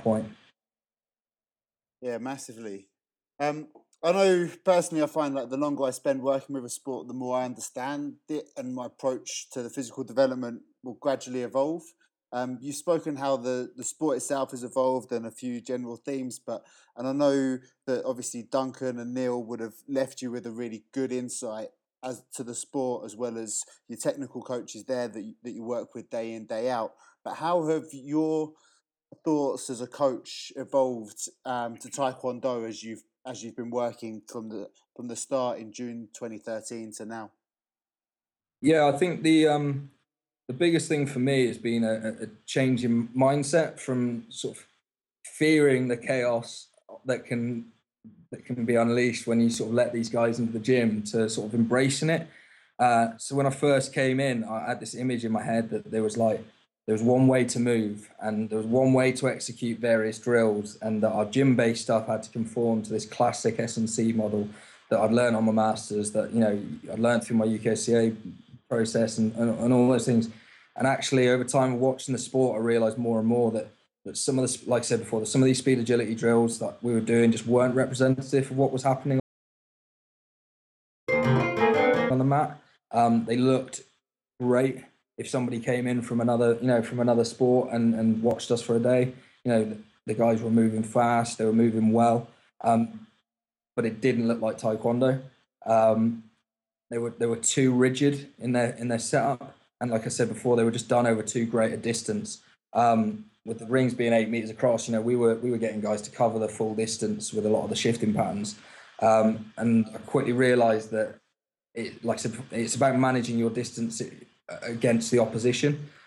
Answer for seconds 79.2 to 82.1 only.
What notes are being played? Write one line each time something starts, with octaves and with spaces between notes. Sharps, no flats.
D#2 C5
D#2 C3
E4 F4
A3 A#3 G#4
B3 C4 D4
E3 A#3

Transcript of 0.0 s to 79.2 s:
point. Yeah, massively. Um, I know personally, I find like the longer I spend working with a sport, the more I understand it, and my approach to the physical development will gradually evolve. Um, you've spoken how the, the sport itself has evolved and a few general themes, but and I know that obviously Duncan and Neil would have left you with a really good insight as to the sport as well as your technical coaches there that you, that you work with day in day out. But how have your thoughts as a coach evolved um, to Taekwondo as you've as you've been working from the from the start in June 2013 to now? Yeah, I think the um, the biggest thing for me has been a, a change in mindset from sort of fearing the chaos that can that can be unleashed when you sort of let these guys into the gym to sort of embracing it. Uh, so when I first came in, I had this image in my head that there was like there was one way to move and there was one way to execute various drills, and that our gym-based stuff had to conform to this classic S and C model that I'd learned on my masters. That you know I'd learned through my UKSCA process and, and, and all those things. And actually, over time, watching the sport, I realised more and more that that some of the, like I said before, that some of these speed agility drills that we were doing just weren't representative of what was happening